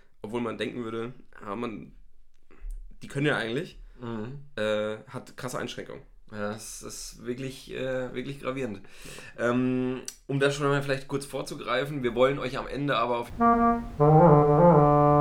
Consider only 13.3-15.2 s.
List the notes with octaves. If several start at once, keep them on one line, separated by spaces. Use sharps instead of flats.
A#3
A#3
D3
D#3
F3
D3
D3
F3
D3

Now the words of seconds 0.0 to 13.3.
obwohl man denken würde, ja, man, die können ja eigentlich, mhm. äh, hat krasse Einschränkungen. Ja, das ist wirklich, äh, wirklich gravierend. Ähm, um das schon mal vielleicht kurz vorzugreifen, wir wollen euch am Ende aber auf